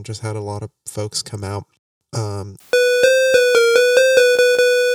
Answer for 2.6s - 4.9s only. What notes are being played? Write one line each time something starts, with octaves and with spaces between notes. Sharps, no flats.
B4
C5
B4
A#4
B4
C5
B4
B4
B4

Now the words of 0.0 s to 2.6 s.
just had a lot of folks come out um,